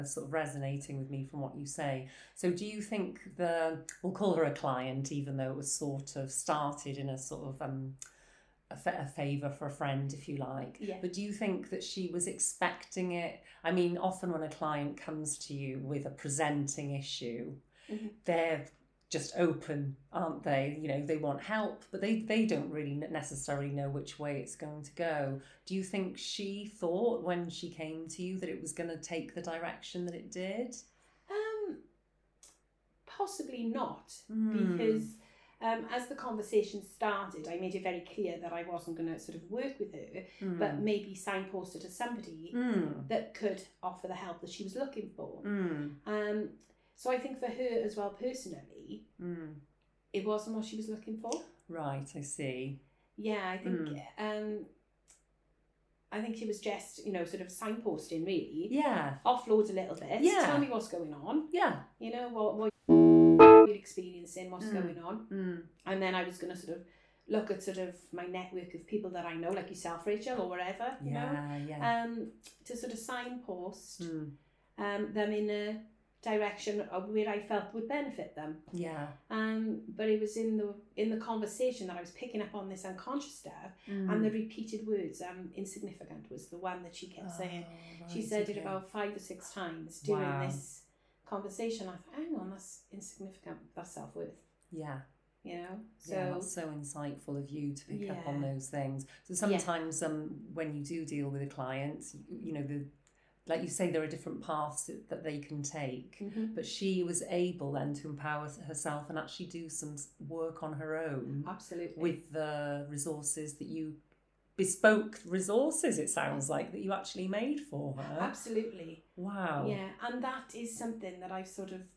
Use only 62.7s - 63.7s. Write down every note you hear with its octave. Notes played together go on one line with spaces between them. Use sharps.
E2
E4 A4 D#6 E6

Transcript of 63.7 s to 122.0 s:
you're experiencing, what's Mm. going on, Mm. and then I was going to sort of look at sort of my network of people that I know, like yourself, Rachel, or wherever. You know, Yeah, yeah. um, to sort of signpost Mm. um, them in a direction of where I felt would benefit them. Yeah. Um, but it was in the in the conversation that I was picking up on this unconscious stuff, Mm. and the repeated words. Um, insignificant was the one that she kept saying. Oh, She right, said it about five or six times during Wow. this conversation. I thought, hang on, that's insignificant. That's self worth. Yeah. You know. So yeah, that's so insightful of you to pick up on those things. So sometimes um, when you do deal with a client, you, you know, the like you say, there are different paths that, they can take. Mhm. But she was able then to empower herself and actually do some work on her own absolutely. with the resources that you bespoke resources. It sounds like that you actually made for her. Absolutely. Wow. Yeah, and that is something that I've sort of